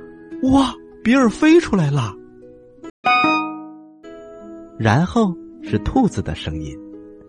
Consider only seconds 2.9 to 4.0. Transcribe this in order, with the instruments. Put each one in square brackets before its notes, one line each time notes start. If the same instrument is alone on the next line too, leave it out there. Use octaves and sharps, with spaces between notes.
[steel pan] F#5 [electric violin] D#6
[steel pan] D#4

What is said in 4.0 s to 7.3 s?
然后是兔子的声音